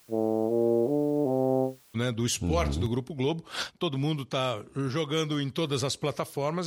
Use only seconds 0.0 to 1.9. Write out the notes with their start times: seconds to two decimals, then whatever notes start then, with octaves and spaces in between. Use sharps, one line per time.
0.11 A2
0.49 A#2
0.87 D3
1.25 C3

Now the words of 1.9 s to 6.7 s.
né, do esporte uhum. do Grupo Globo. Todo mundo está jogando em todas as plataformas